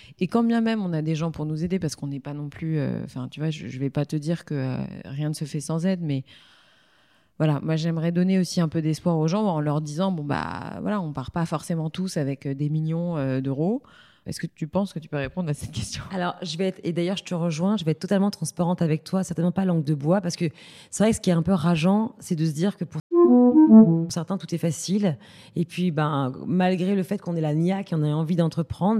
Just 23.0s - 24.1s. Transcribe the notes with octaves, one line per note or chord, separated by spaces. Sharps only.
F4
B3
D#4
A3
E3